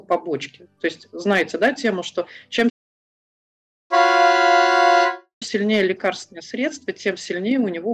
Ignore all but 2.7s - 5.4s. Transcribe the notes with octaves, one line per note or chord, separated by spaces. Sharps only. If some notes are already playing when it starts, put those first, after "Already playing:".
F4 F#4 C#5 F5 B5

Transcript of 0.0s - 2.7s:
побочки. То есть, знаете, да, тему, что чем